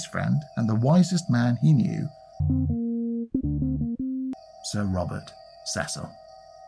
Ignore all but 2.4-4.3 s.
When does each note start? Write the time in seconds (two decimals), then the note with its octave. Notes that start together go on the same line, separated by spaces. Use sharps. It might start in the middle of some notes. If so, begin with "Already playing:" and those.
Already playing: F2 D3
2.50 C4
2.69 A#3
3.34 C4
3.43 D2 D3 D4
3.62 C4
3.81 A#3
3.99 C4